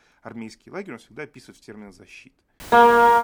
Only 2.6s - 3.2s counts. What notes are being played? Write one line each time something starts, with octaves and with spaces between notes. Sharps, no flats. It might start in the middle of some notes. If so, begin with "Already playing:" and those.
A#3